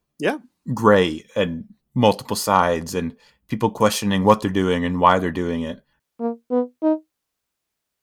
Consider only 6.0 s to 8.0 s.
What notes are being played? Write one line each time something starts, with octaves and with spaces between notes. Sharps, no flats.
A#3
B3
D#4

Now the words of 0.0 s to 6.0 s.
yeah gray and multiple sides and people questioning what they're doing and why they're doing it